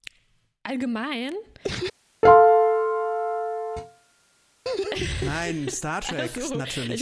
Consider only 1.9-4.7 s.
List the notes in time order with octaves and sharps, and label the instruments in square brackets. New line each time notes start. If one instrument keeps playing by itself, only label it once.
[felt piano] A4 F5 C6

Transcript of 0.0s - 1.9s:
Allgemein?